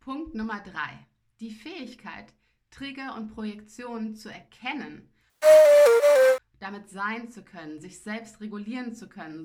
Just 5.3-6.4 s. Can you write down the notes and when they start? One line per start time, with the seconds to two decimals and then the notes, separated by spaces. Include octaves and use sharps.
5.44 D#5
5.65 D5
5.86 A#4
6.01 D5
6.16 C5